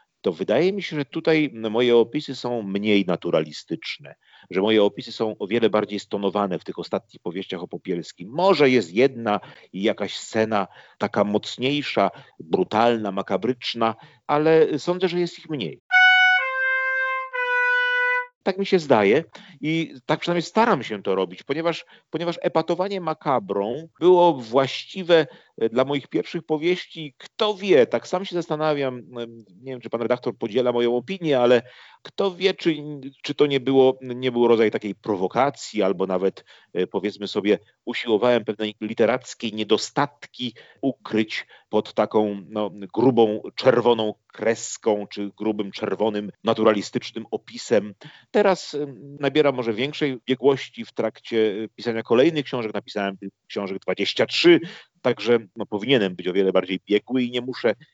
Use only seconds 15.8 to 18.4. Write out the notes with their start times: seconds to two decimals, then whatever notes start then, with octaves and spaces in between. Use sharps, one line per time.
15.92 F#5
16.39 C5
17.34 B4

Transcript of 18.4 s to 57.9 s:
Tak mi się zdaje i tak przynajmniej staram się to robić, ponieważ, ponieważ epatowanie makabrą było właściwe e, dla moich pierwszych powieści. Kto wie, tak sam się zastanawiam, nie wiem, czy pan redaktor podziela moją opinię, ale kto wie, czy, czy to nie było, nie był rodzaj takiej prowokacji, albo nawet e, powiedzmy sobie, usiłowałem pewne literackie niedostatki ukryć pod taką no, grubą, czerwoną kreską, czy grubym, czerwonym, naturalistycznym opisem. Teraz nabiera może większej biegłości w trakcie pisania kolejnych książek. Napisałem książek 23, także no, powinienem być o wiele bardziej biegły i nie muszę,